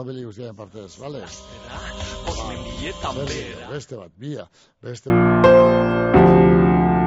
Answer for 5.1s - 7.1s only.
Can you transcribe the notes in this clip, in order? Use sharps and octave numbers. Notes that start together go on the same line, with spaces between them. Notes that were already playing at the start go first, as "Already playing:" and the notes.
Already playing: A#1 A#2 F3
C5
D2 C3 F3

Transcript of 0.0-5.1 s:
familia guztiaren partez, vale? Beste, beste bat, bia, beste,